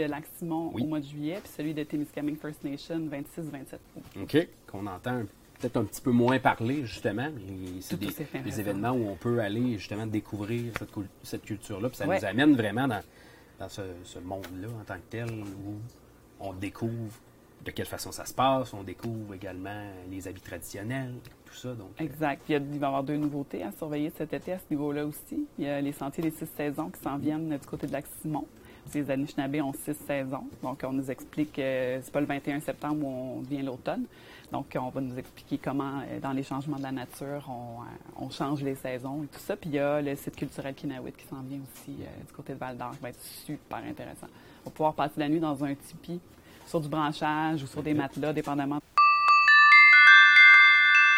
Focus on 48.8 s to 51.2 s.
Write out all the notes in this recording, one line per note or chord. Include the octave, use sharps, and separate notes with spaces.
D6
D6
A6
C7
F#6
G6
C7
G6
E7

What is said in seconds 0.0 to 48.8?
Lac-Simon Oui. au mois de juillet, puis celui de Témiscamingue First Nation, 26-27 août. OK. Qu'on entend peut-être un petit peu moins parler, justement. mais C'est des, des événements où on peut aller, justement, découvrir cette, cul- cette culture-là. Puis ça Ouais. nous amène vraiment dans, dans ce, ce monde-là en tant que tel où on découvre de quelle façon ça se passe. On découvre également les habits traditionnels, tout ça. Donc, euh, Exact. Il, va y avoir deux nouveautés à surveiller cet été à ce niveau-là aussi. Il y a les sentiers des six saisons qui s'en viennent du côté de Lac-Simon. Les Anishinaabe ont six saisons. Donc, on nous explique que c'est pas le 21 septembre où on vient l'automne. Donc, on va nous expliquer comment, euh, dans les changements de la nature, on, euh, on change les saisons et tout ça. Puis il y a le site culturel Kinawit qui s'en vient aussi euh, du côté de Val-d'Or, qui va être super intéressant. On va pouvoir passer la nuit dans un tipi, sur du branchage ou sur des matelas, dépendamment